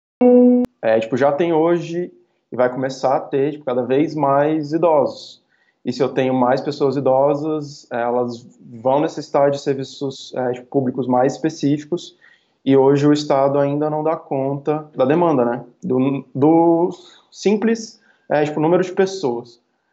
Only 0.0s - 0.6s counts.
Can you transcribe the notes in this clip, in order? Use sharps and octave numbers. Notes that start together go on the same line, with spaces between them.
B3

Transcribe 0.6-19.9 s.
é, tipo, já tem hoje e vai começar a ter, tipo, cada vez mais idosos e se eu tenho mais pessoas idosas, elas vão necessitar de serviços é, públicos mais específicos, e hoje o Estado ainda não dá conta da demanda, né? Do, do simples é, tipo, número de pessoas.